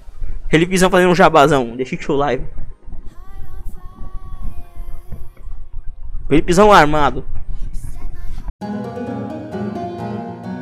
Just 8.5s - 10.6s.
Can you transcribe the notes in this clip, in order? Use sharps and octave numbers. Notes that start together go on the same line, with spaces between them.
B2 G#3 G#4
B3
A#3
B3
A#2 G#3 C#4
D#4
A#2 F3 G#3 F#4
F4
A#2 F3 G#3
B2 F#3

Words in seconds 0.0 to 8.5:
Felipezão fazendo um jabazão. Deixa o live. Felipezão armado.